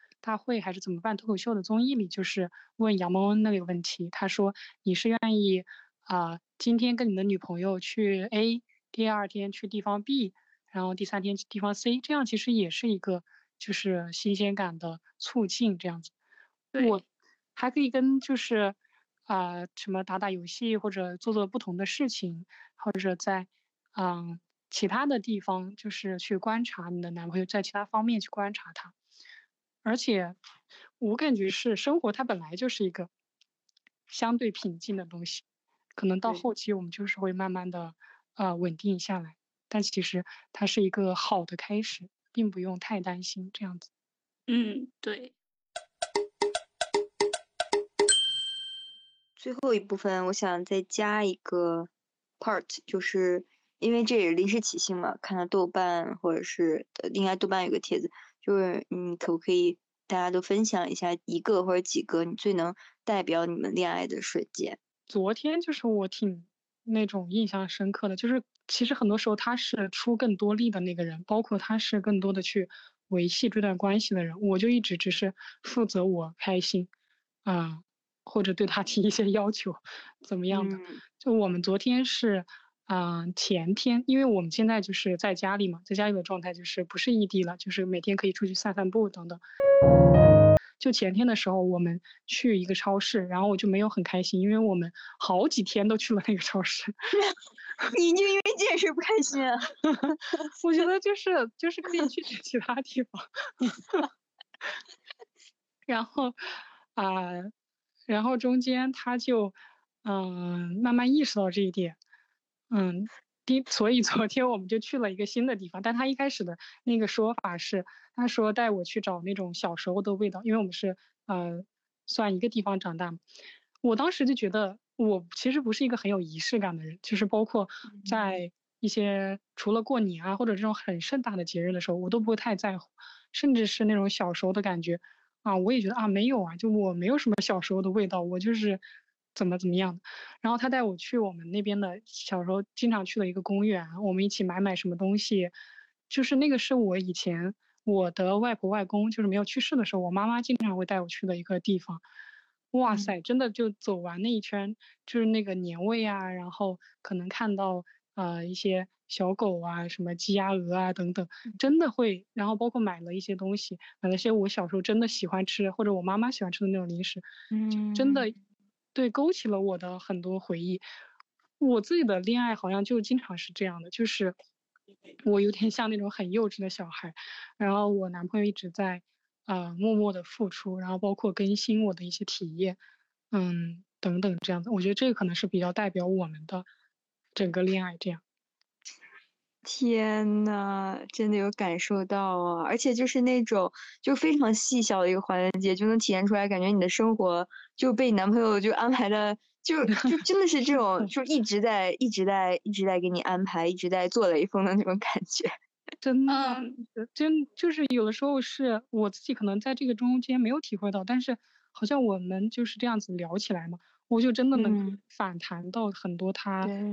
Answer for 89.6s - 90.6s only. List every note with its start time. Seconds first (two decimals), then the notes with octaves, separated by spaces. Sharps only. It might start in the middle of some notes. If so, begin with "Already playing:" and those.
Already playing: C#5
89.82 D#2 C#3 F3
90.14 G#2 D#3 D#5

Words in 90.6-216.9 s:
就前天的时候，我们去一个超市，然后我就没有很开心，因为我们好几天都去了那个超市。你就因为这件事不开心？啊？我觉得就是就是可以去 其他地方。然后啊，然后中间他就嗯慢慢意识到这一点，嗯。第， 所以昨天我们就去了一个新的地方，但他一开始的那个说法是，他说带我去找那种小时候的味道，因为我们是呃算一个地方长大嘛。我当时就觉得我其实不是一个很有仪式感的人，就是包括在一些除了过年啊或者这种很盛大的节日的时候，我都不会太在乎，甚至是那种小时候的感觉啊，我也觉得啊没有啊，就我没有什么小时候的味道，我就是。怎么怎么样的？然后他带我去我们那边的小时候经常去的一个公园，我们一起买买什么东西。就是那个是我以前我的外婆外公就是没有去世的时候，我妈妈经常会带我去的一个地方。哇塞，真的就走完那一圈，就是那个年味啊，然后可能看到呃一些小狗啊，什么鸡鸭鹅啊等等，真的会。然后包括买了一些东西，买了些我小时候真的喜欢吃或者我妈妈喜欢吃的那种零食，嗯，真的。对，勾起了我的很多回忆。我自己的恋爱好像就经常是这样的，就是我有点像那种很幼稚的小孩，然后我男朋友一直在呃默默的付出，然后包括更新我的一些体验，嗯，等等这样子。我觉得这个可能是比较代表我们的整个恋爱这样。天呐，真的有感受到啊！而且就是那种就非常细小的一个环节，就能体现出来，感觉你的生活就被你男朋友就安排的，就就真的是这种，就一直在一直在一直在给你安排，一直在做雷锋的那种感觉。真的，真就是有的时候是我自己可能在这个中间没有体会到，但是好像我们就是这样子聊起来嘛，我就真的能反弹到很多他